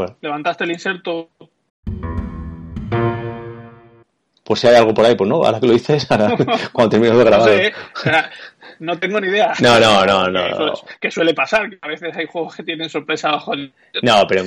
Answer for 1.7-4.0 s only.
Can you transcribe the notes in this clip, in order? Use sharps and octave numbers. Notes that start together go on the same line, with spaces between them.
F#2
E2
E2
G#2
A#2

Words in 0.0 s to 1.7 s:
levantaste el inserto